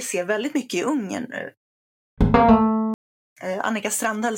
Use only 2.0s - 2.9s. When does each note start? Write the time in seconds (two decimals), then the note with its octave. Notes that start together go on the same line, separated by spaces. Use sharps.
2.21 A3
2.34 A#3
2.48 A3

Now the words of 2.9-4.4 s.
Eh, Annika Strandhäll